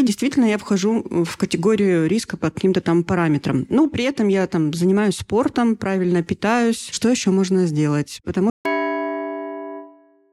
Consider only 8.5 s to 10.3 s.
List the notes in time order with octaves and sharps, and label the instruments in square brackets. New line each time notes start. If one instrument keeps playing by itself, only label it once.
[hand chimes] D4 G4 E5 B5 G#6 C#7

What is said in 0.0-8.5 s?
действительно я вхожу в категорию риска по каким-то там параметрам. Ну, при этом я там занимаюсь спортом, правильно питаюсь. Что еще можно сделать? Потому